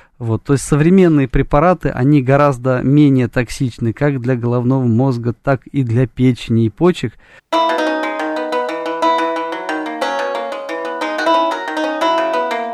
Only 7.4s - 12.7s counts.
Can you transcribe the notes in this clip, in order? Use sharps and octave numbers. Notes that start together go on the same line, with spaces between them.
A#3 E4
B2
D#4
C#4
G#3
D#3
B3
B3
E3
E3
B3 E4
E3
E3
F#3
D#3
A#3
F#3 C#4
B2
A#3
G#3
E3
B3
G#3 D#4
D#3 F#4
E4
C#4
F#3 A#4
D#3
D#4
C#4
F#3 E4
C#3
B3
A#3